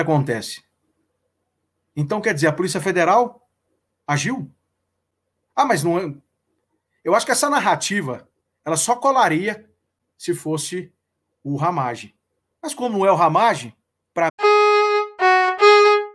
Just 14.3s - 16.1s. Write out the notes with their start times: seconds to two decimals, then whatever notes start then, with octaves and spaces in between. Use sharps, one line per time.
14.40 G#4
15.20 F#4
15.60 G#4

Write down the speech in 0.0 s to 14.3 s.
acontece? Então quer dizer, a Polícia Federal agiu? Ah, mas não é. Eu acho que essa narrativa ela só colaria se fosse o Ramage. Mas como não é o Ramage, para